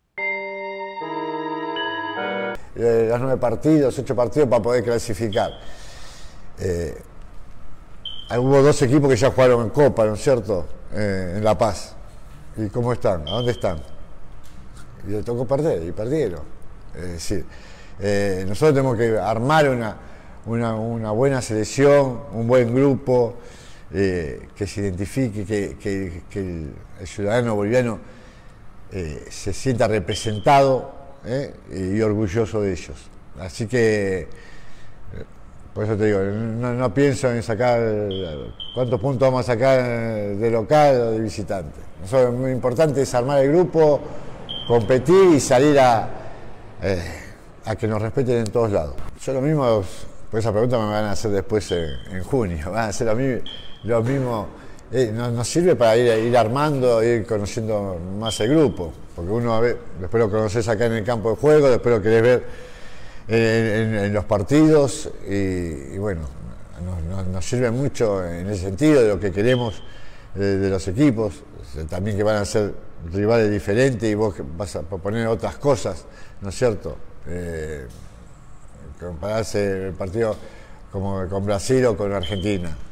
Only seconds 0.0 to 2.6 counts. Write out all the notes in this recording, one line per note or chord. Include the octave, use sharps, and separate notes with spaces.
G3 A#5 C7
D#3 E4 G#4
G#2 G#6 F#7
A#2 G3 D#4 A#4 B4 F#5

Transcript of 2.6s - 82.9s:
eh, los nueve partidos, ocho partidos para poder clasificar. Eh, Hubo dos equipos que ya jugaron en Copa, ¿no es cierto? Eh, en La Paz. ¿Y cómo están? ¿A dónde están? Y le tocó perder, y perdieron. Es decir, eh, nosotros tenemos que armar una, una, buena selección, un buen grupo, eh, que se identifique, que, el, ciudadano boliviano eh, se sienta representado y orgulloso de ellos. Así que por eso te digo, no, pienso en sacar cuántos puntos vamos a sacar de local o de visitante. Nosotros, muy importante es armar el grupo, competir y salir a, a que nos respeten en todos lados. Yo lo mismo, por esa pregunta me van a hacer después en, junio, van a hacer lo mismo, lo mismo eh, nos, nos sirve para ir, ir armando, ir conociendo más el grupo, porque uno a ver, después lo conoces acá en el campo de juego, después lo querés ver en, los partidos y, bueno, nos, sirve mucho en ese sentido de lo que queremos eh, de los equipos, también que van a ser rivales diferentes y vos vas a proponer otras cosas, ¿no es cierto? Eh, compararse el partido como con Brasil o con Argentina.